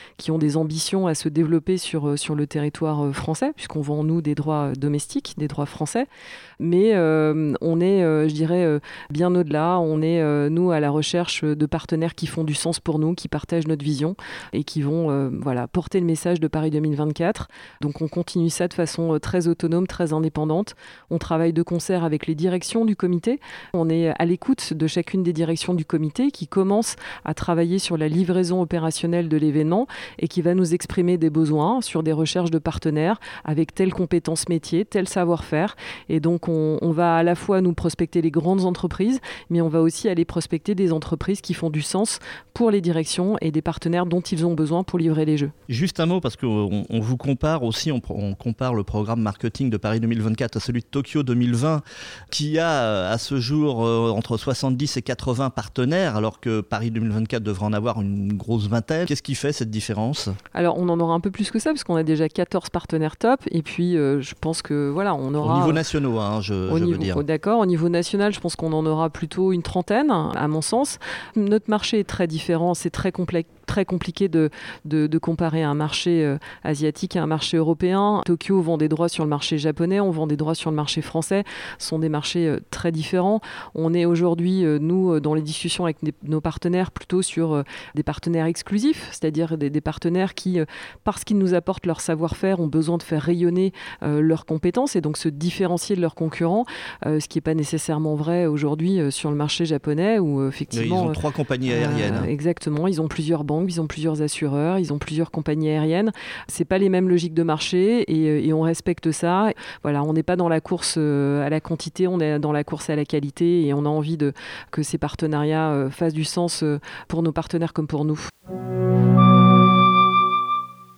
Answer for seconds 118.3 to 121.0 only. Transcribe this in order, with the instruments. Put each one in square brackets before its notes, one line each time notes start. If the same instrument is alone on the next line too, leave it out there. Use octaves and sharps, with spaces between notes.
[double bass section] B2 F#3
[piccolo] D6